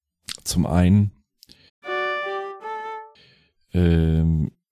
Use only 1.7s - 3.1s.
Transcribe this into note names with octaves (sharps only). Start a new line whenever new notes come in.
F#4 D5
G4
A4